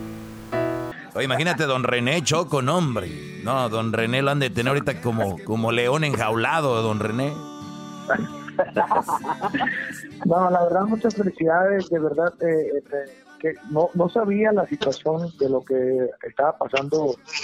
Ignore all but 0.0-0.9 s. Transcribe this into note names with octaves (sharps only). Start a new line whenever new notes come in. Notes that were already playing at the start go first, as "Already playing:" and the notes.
Already playing: A2 E3
B2 E4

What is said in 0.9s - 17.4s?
Oye, imagínate don René Choco, no, hombre. No, don René lo han de tener ahorita como, como león enjaulado, don René. no, la verdad, muchas felicidades, de verdad, eh, eh, que no, no sabía la situación de lo que estaba pasando